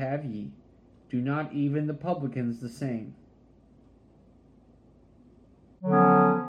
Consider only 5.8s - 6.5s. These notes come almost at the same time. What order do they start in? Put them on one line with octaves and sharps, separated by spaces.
F#3 D3 C#4 B3 F3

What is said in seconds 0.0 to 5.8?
have ye? Do not even the publicans the same?